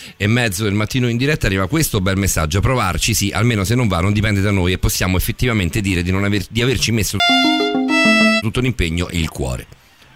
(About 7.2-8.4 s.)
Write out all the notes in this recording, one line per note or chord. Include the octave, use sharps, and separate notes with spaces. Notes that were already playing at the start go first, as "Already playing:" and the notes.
Already playing: F5
C4
D#4
G#4
C4
D#4 E5
A3
A3